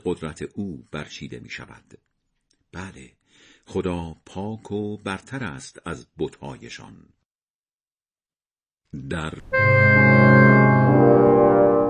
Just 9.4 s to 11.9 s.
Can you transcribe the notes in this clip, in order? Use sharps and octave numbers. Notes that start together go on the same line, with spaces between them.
G#2 C3 C5
F#2 C#3 C#4
G2 A#2